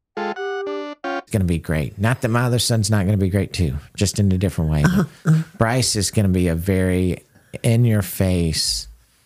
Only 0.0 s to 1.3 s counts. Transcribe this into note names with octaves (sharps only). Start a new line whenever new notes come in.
G#3 F4 A4 G5
G4 F#5
D4
C#4 F4 F#5 G5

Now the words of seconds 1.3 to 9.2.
going to be great. Not that my other son's not going to be great too, just in a different way. But uh-huh, uh-huh. Bryce is going to be a very in your face